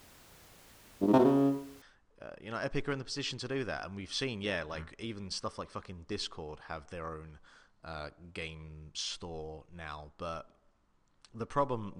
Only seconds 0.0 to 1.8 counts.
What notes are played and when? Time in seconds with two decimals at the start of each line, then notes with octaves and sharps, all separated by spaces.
1.01 G2
1.07 G#2
1.13 C3
1.19 B2
1.25 C#3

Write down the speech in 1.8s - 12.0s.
Uh, you know, Epic are in the position to do that, and we've seen, yeah, like even stuff like fucking Discord have their own uh, game store now. But the problem